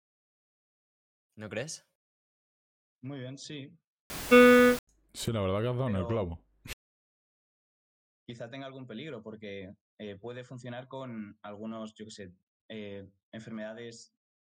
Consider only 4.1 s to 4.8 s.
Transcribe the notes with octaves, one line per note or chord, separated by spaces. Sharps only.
B3